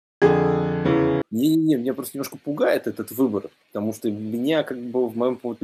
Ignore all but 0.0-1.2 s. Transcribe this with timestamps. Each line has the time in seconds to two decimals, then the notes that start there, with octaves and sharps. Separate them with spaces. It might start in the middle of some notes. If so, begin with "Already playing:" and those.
0.22 F2 D3 G#4
0.85 E2 C#3 E3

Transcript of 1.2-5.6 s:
Не-не-не, меня просто немножко пугает этот выбор, потому что меня, как бы, в моем поводу